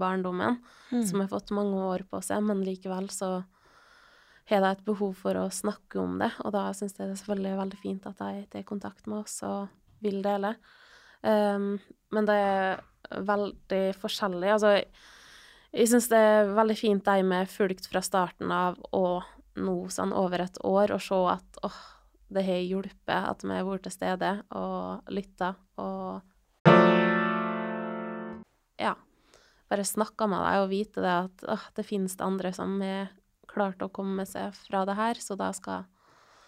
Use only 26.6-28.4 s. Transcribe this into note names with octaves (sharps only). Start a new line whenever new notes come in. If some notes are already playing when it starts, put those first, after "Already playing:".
F3 F#3 A3 D5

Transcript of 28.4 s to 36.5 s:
ja, bare snakka med deg og vite det at åh, det finnes det andre som har klart å komme seg fra det her, så da skal